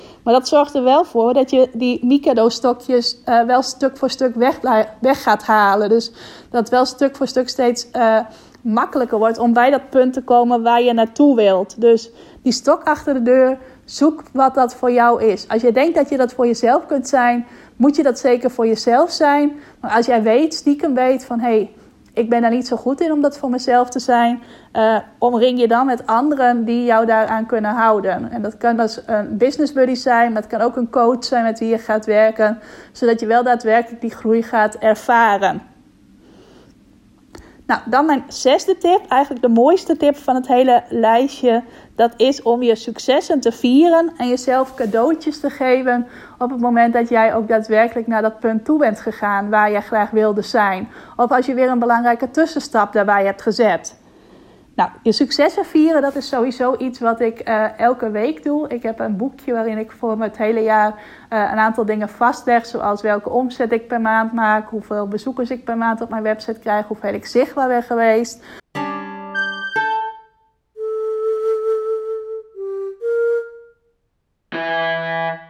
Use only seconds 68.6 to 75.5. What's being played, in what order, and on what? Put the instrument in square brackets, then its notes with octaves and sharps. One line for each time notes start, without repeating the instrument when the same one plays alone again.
[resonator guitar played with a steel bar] G3 C#4 D4
[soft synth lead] G6
[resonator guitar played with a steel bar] A4
[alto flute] A4
G4
A#4
[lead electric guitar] E3 E4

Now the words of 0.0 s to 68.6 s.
Maar dat zorgt er wel voor dat je die Mikado-stokjes uh, wel stuk voor stuk weg, gaat halen. Dus dat wel stuk voor stuk steeds uh, makkelijker wordt om bij dat punt te komen waar je naartoe wilt. Dus die stok achter de deur, zoek wat dat voor jou is. Als je denkt dat je dat voor jezelf kunt zijn, moet je dat zeker voor jezelf zijn. Maar als jij weet, stiekem weet van hé, hey, ik ben daar niet zo goed in om dat voor mezelf te zijn. Uh, omring je dan met anderen die jou daaraan kunnen houden. En dat kan dus een business buddy zijn, maar het kan ook een coach zijn met wie je gaat werken. Zodat je wel daadwerkelijk die groei gaat ervaren. Nou, dan mijn zesde tip, eigenlijk de mooiste tip van het hele lijstje. Dat is om je successen te vieren en jezelf cadeautjes te geven op het moment dat jij ook daadwerkelijk naar dat punt toe bent gegaan waar je graag wilde zijn. Of als je weer een belangrijke tussenstap daarbij hebt gezet. Nou, je successen vieren, dat is sowieso iets wat ik uh, elke week doe. Ik heb een boekje waarin ik voor het hele jaar uh, een aantal dingen vastleg. Zoals welke omzet ik per maand maak, hoeveel bezoekers ik per maand op mijn website krijg, hoeveel ik zichtbaar ben geweest,